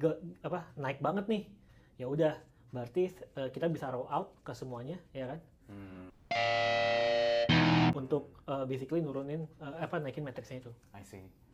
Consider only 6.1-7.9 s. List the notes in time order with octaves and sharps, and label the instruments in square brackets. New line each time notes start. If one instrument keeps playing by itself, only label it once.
[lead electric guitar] D5 F5
[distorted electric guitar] E2 B2 [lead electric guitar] D#4